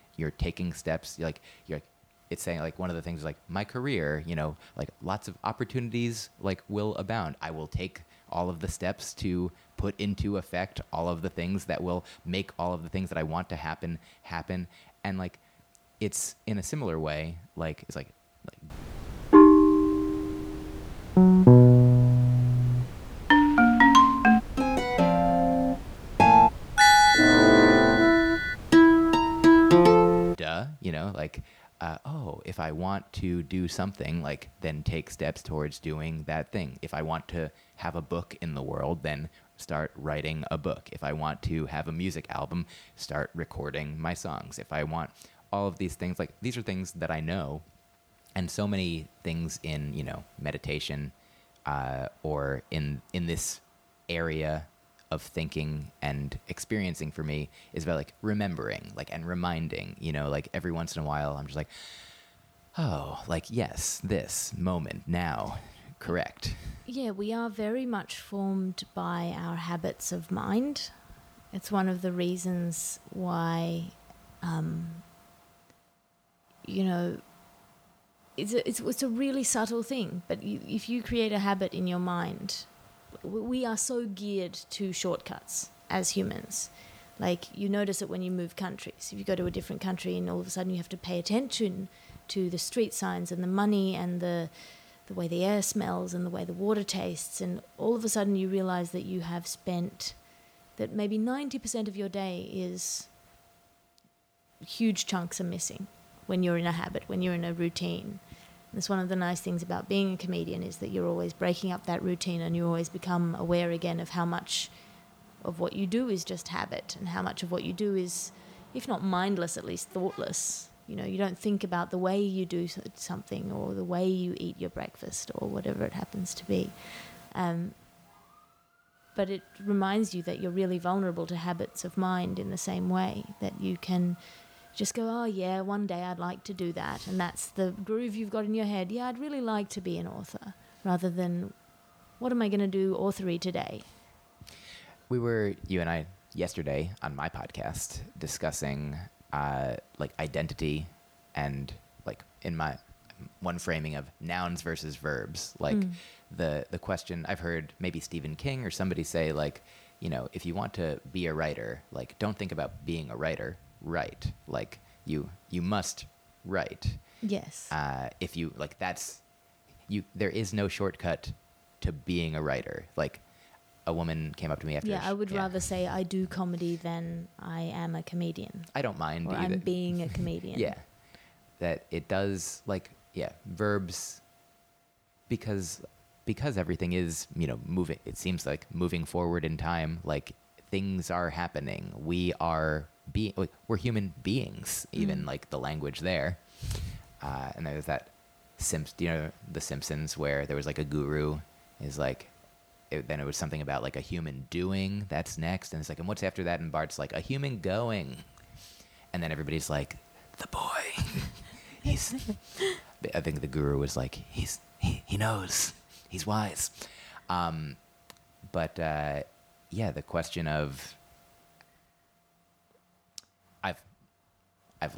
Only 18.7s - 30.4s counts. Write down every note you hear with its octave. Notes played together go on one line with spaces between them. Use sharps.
D#4 G4 C6
F#3
B2
D4
A#3
C#4
C6
A3
C4 G#5
B4 F#5
F3 C4 D5 F5
A#2 E3 A3 F5 G#5 A5
G#5 F#6 A6 B6
A2 C3 B3 D#4
E4
E4
A#5
E4
F3
A4